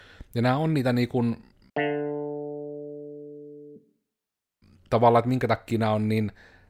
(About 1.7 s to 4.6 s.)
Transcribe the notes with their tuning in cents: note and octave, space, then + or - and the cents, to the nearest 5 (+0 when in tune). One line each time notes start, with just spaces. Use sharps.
D3 +0 F5 +0